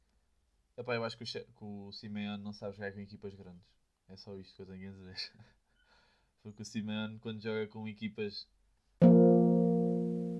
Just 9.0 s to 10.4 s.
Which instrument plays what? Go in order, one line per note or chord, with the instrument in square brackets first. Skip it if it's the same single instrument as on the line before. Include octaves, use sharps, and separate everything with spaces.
[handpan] F3 A#3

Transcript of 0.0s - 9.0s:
Epá, eu acho que o, Che- que o Simeone não sabe jogar com equipas grandes. É só isto que eu tenho a dizer. Porque o Simeone, quando joga com equipas